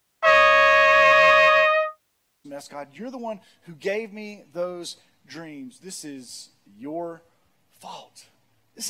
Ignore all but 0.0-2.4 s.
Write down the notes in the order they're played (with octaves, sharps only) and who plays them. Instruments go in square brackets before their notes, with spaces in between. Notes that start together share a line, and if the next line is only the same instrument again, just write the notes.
[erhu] C#5 [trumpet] D#5